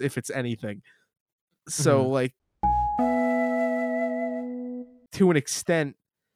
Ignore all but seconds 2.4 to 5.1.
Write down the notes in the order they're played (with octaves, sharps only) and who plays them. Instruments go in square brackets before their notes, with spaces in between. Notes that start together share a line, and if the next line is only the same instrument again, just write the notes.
[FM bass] B1 [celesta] G#5
[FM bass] B3 [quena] E5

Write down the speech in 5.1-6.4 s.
to an extent